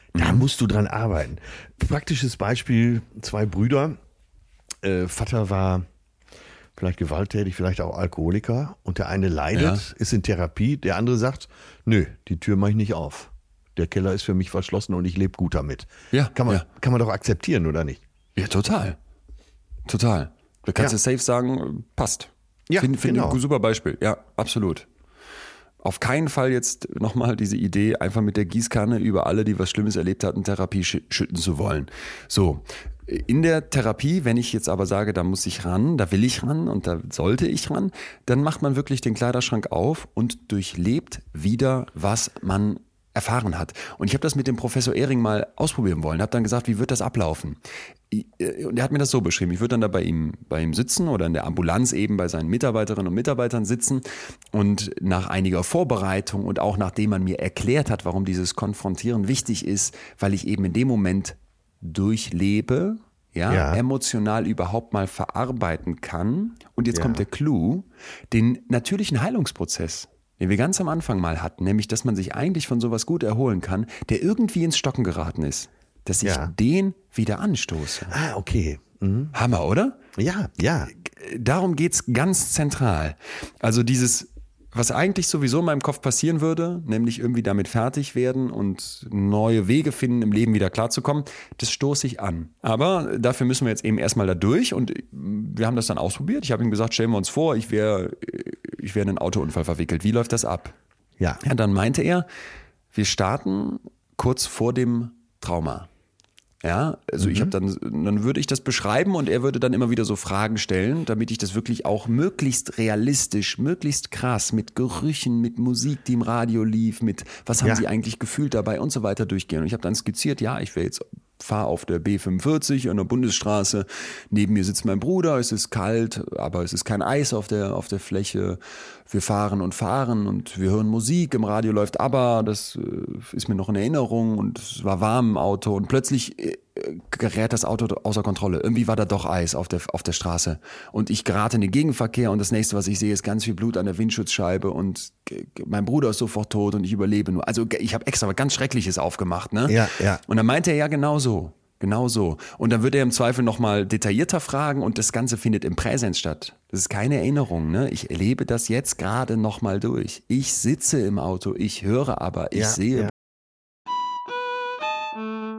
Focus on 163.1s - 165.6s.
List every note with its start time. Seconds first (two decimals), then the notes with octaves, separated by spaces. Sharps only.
163.87 B5
164.28 B4
164.81 D#5 A5
165.15 A3